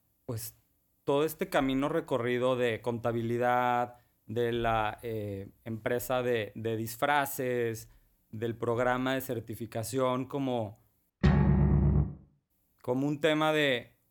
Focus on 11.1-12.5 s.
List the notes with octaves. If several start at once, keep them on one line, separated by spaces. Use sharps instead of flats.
G1 C#2 F#3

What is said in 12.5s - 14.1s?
como un tema de,